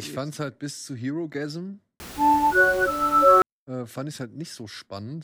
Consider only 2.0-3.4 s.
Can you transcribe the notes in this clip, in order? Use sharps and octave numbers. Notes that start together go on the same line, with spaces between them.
D4 A5
F#4 C#5 F#6
D4 E6
F#4 C#5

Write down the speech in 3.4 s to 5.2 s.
äh, fand ich halt nicht so spannend.